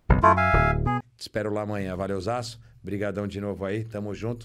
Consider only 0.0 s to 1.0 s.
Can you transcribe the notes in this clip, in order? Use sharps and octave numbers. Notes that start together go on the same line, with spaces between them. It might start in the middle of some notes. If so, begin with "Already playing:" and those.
F#1 B1 E2
F#2 A3 E4 F4
E5 F5 G#5
D1
B2 G#4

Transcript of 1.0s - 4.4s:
Te espero lá amanhã. Valeu, Zaço. Brigadão de novo aí, tamo junto.